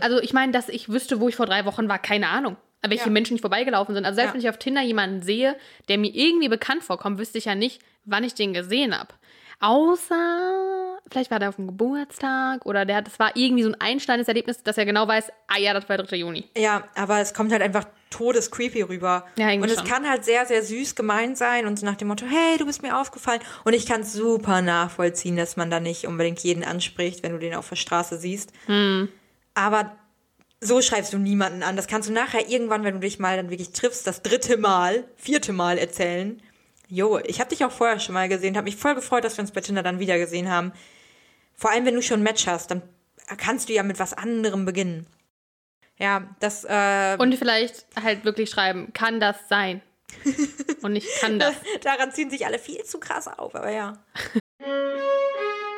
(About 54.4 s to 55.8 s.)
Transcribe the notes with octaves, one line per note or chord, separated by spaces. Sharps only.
C#4
C#5
G#4